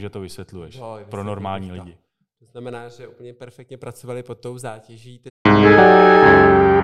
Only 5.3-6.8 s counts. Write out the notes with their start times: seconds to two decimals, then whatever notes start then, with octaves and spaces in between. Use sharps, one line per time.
5.45 C2 G#2
5.63 D#4 G#4 A4 G#5
5.78 F#3 G4 D5 F#5
6.22 C#2 F#2